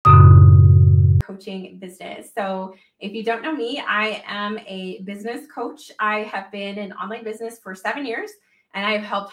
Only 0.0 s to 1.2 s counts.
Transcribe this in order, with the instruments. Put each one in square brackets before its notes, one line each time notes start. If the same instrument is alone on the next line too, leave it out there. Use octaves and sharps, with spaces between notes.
[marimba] F#2 A2 C#3 D#6